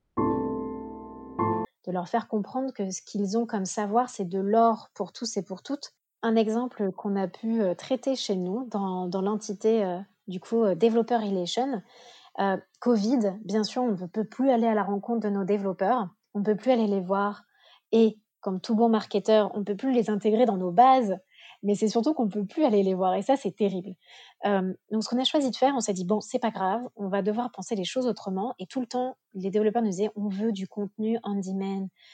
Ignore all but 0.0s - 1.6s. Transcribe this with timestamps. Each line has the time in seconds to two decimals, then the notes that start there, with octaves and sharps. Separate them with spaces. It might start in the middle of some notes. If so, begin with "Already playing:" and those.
0.17 C2 B2 A3 D4 A5 C6
1.39 A2 F3 A5 C6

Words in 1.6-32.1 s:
de leur faire comprendre que ce qu'ils ont comme savoir, c'est de l'or pour tous et pour toutes. Un exemple qu'on a pu euh, traiter chez nous dans, dans l'entité du coup Developer Relation, Covid, bien sûr, on ne peut plus aller à la rencontre de nos développeurs on peut plus aller les voir. Et comme tout bon marketeur, on peut plus les intégrer dans nos bases, mais c'est surtout qu'on peut plus aller les voir. Et ça, c'est terrible. Euh, donc, ce qu'on a choisi de faire, on s'est dit bon, c'est pas grave, on va devoir penser les choses autrement. Et tout le temps, les développeurs nous disaient on veut du contenu on demand.